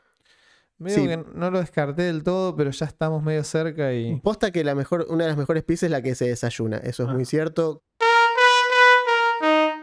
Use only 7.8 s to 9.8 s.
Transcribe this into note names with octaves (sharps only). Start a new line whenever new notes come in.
A#4
B4
B4
A#4
D#4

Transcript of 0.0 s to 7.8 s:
medio Sí. que no lo descarté del todo, pero ya estamos medio cerca y. Posta que la mejor, una de las mejores pizzas es la que se desayuna. Eso es Ah. muy cierto.